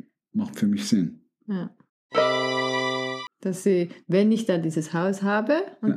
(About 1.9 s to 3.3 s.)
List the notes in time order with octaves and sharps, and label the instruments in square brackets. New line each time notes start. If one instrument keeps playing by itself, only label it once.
[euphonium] C3 [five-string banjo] A4 A#4 D#5 [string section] B5 D6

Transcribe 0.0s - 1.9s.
macht für mich Sinn. Ja.